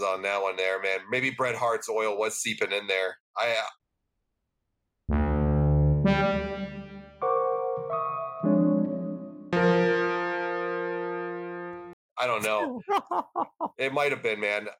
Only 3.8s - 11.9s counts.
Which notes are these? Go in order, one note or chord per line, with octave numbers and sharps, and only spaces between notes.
D2
G3
A#4 C5 F#5 C#6 D6
E5 C#6 D#6
F3 G#3 C4 D4 C#5
F3 A#4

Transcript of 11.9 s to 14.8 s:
I don't know. it might have been, man.